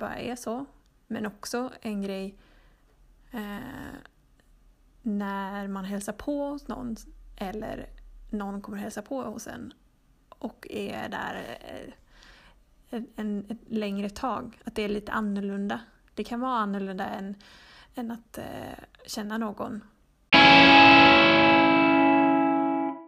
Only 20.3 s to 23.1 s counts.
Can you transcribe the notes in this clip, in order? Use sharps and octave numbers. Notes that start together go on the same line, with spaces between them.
C#4 E4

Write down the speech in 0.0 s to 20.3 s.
bara är så. Men också en grej eh, när man hälsar på hos någon eller någon kommer hälsa på hos en och är där eh, en, en, ett längre tag. Att det är lite annorlunda. Det kan vara annorlunda än, än att eh, känna någon